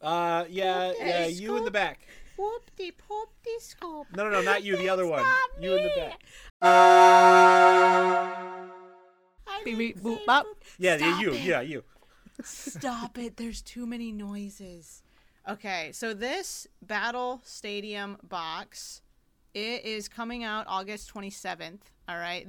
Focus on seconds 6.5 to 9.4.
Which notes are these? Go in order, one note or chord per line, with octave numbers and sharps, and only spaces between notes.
F#3 F5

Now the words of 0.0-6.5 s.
Uh, yeah, Okay, yeah, you in the back. Whoop-de poop-de scoop. No, no, no, not you, the other one. You in the back.